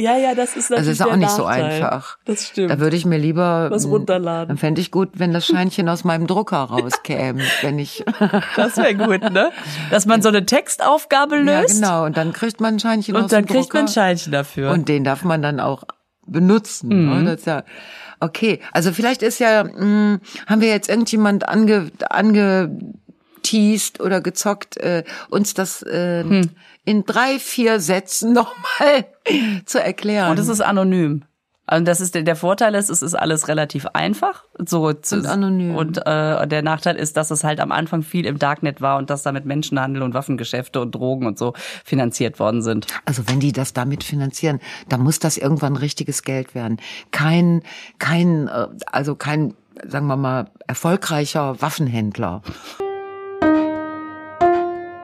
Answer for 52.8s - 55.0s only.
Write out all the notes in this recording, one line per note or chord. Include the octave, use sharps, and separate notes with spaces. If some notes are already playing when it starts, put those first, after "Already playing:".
Already playing: G4
D#4
F4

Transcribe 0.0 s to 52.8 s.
Ja, ja, das ist Also natürlich ist auch nicht so Nachteil. einfach. Das stimmt. Da würde ich mir lieber Was runterladen. Dann fände ich gut, wenn das Scheinchen aus meinem Drucker rauskäme, wenn ich Das wäre gut, ne? Dass man so eine Textaufgabe ja löst genau und dann kriegt man ein Scheinchen aus und dann dem kriegt Drucker man ein Scheinchen dafür. und den darf man dann auch benutzen. Mhm. Ne? Das ja okay. Also vielleicht ist ja mh, haben wir jetzt irgendjemand ange angeteased oder gezockt, äh, uns das äh, Hm. in drei vier Sätzen nochmal zu erklären. Und es ist anonym. Also das ist der, der Vorteil ist, es ist alles relativ einfach, so Und anonym. Und äh, der Nachteil ist, dass es halt am Anfang viel im Darknet war und dass damit Menschenhandel und Waffengeschäfte und Drogen und so finanziert worden sind. Also wenn die das damit finanzieren, dann muss das irgendwann richtiges Geld werden. Kein, kein, äh, also kein, sagen wir mal, erfolgreicher Waffenhändler